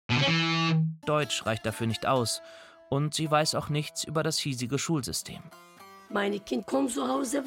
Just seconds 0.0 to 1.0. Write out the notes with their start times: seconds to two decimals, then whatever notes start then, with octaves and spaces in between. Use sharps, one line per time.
0.11 B2
0.17 D3
0.22 C#4
0.28 E3